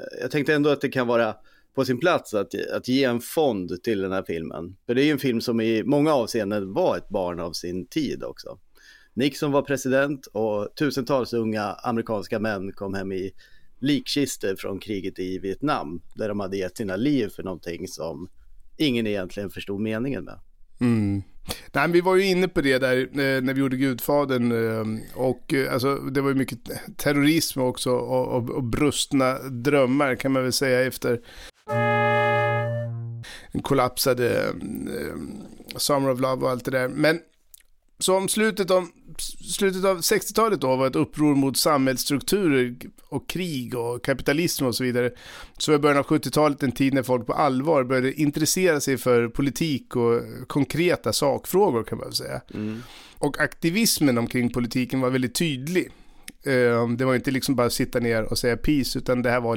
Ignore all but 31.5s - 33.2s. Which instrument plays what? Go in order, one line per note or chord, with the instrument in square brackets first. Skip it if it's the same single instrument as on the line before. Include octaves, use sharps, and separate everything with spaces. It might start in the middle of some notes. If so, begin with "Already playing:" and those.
[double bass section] A#2 [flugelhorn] G#4 [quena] D5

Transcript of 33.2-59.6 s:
en kollapsade Summer of Love och allt det där. Men som slutet om slutet av 60-talet då var ett uppror mot samhällsstrukturer och krig och kapitalism och så vidare. Så var början av 70-talet en tid när folk på allvar började intressera sig för politik och konkreta sakfrågor kan man säga. Mm. Och aktivismen omkring politiken var väldigt tydlig. Ehm, det var inte liksom bara sitta ner och säga peace, utan det här var